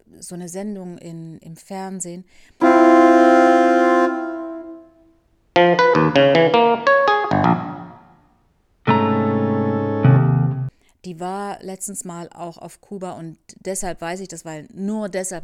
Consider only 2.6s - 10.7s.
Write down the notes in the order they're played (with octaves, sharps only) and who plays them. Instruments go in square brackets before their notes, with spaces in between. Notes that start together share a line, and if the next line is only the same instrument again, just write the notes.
[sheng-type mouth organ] C4 F4 [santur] E4
[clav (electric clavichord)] F3
B4
D#2
C#3
E3
A#3
C#5
G#4
G1
A#1
[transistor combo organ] G#2 C#4 A4 [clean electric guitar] C3 A3 A#5
[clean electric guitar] D#2 [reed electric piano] C3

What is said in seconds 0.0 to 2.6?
so eine Sendung in, im Fernsehen